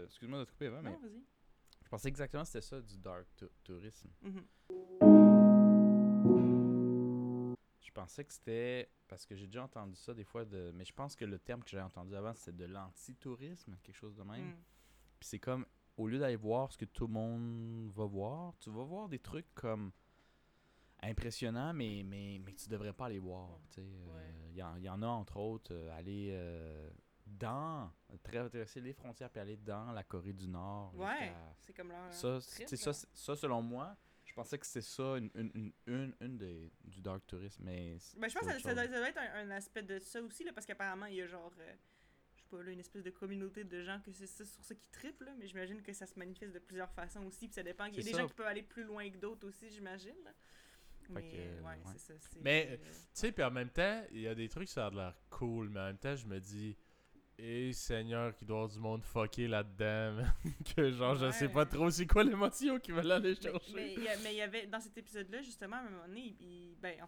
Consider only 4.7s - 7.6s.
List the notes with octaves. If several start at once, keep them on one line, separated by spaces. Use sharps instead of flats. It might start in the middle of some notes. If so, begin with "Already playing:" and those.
Already playing: F#3
B2 G#3 D#4
B2 F#3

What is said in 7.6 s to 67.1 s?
Je pensais que c'était. Parce que j'ai déjà entendu ça des fois, de... mais je pense que le terme que j'avais entendu avant c'était de l'anti-tourisme, quelque chose de même. Mm. Puis c'est comme, au lieu d'aller voir ce que tout le monde va voir, tu vas voir des trucs comme impressionnants, mais, mais, mais que tu devrais pas aller voir. Euh. Il y, en- il y en a entre autres, euh, aller euh, dans, traverser les frontières puis aller dans la Corée du Nord. Ouais, c'est comme leur. Ça, trip, ça, ça, selon moi, je pensais que c'était ça, une, une, une, une, des, du dark tourisme, mais. Ben, je pense que ça, doit, ça doit être un, un aspect de ça aussi, là, parce qu'apparemment, il y a genre, euh, pas, là, une espèce de communauté de gens que c'est ça, sur ça qui trippent, là, mais j'imagine que ça se manifeste de plusieurs façons aussi, puis ça dépend. Il y a des ça. gens qui peuvent aller plus loin que d'autres aussi, j'imagine. Mais, que, euh, ouais, ouais. ça. Mais, euh, Tu sais, puis en même temps, il y a des trucs, ça a l'air cool, mais en même temps, je me dis, et Seigneur, qu'il doit avoir du monde fucké là-dedans, que genre, je sais Ouais. pas trop c'est quoi l'émotion qu'ils veulent aller chercher. mais il y avait, dans cet épisode-là, justement, à un moment donné, il, il- ben, en